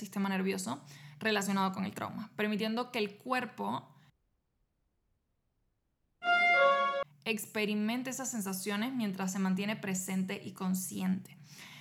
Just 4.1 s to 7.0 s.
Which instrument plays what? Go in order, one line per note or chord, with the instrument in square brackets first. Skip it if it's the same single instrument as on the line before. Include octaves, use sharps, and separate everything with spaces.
[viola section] F5
C#5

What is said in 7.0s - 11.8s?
experimente esas sensaciones mientras se mantiene presente y consciente.